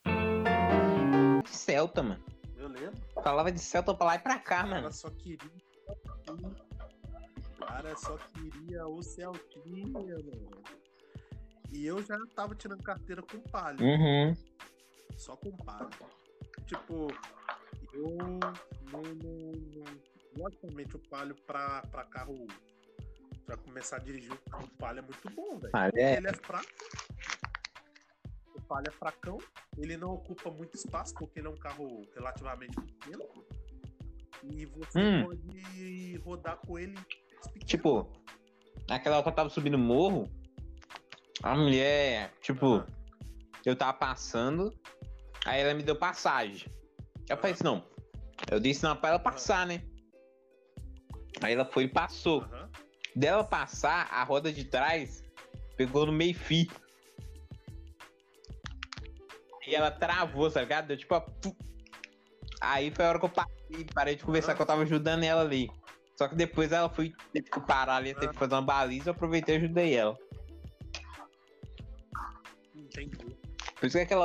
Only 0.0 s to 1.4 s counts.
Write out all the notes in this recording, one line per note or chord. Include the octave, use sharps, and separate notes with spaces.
F2 A3 A4
F2 F#3 A#4 F5 A6
G3 D#4 E5
C#3
G4 A#4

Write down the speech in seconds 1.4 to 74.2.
de Celta, mano. Eu lembro. Falava de Celta pra lá e pra cá, O cara mano. só queria. O cara só queria o Celtinha, mano. E eu já tava tirando carteira com palha. Uhum. Só com palha. Tipo, eu não. não- Logicamente, o palio pra, pra carro. Pra começar a dirigir o carro palha é muito bom, velho. Palio é- Ele é fraco. O palha é fracão. Ele não ocupa muito espaço, porque ele é um carro relativamente pequeno. E você Hum. pode rodar com ele. pequeno. Tipo, naquela hora que eu tava subindo o morro, a mulher, tipo, Aham. eu tava passando, aí ela me deu passagem. Eu falei assim, não. Eu disse não pra ela passar, né? Aí ela foi e passou. Aham. Dela passar, a roda de trás pegou no meio fio. E ela travou, tá ligado? Deu tipo a... Aí foi a hora que eu parei, parei de conversar, que eu tava ajudando ela ali. Só que depois ela foi teve que parar ali, teve que fazer uma baliza, eu aproveitei e ajudei ela. Entendi. Por isso que aquela